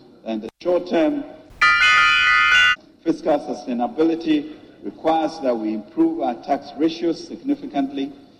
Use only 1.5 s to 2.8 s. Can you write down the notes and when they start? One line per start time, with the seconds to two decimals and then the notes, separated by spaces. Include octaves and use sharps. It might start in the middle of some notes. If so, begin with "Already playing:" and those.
1.61 D#6 F6 A6 B6 D7
1.80 F#6 C7 D#7 F#7
1.97 F6 B6
2.27 B6
2.52 F#6 F7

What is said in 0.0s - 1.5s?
that in the short term,